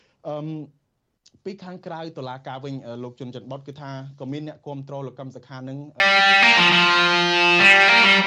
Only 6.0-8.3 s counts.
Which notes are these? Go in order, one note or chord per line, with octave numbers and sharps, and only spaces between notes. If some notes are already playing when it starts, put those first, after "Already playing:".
Already playing: G3
A#3
F3
F3
G3
A#3
G3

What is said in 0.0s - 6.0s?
អឺពីខាងក្រៅតឡាការវិញលោកជុនច័ន្ទបុតគឺថាក៏មានអ្នកគ្រប់គ្រងលោកកឹមសុខានឹង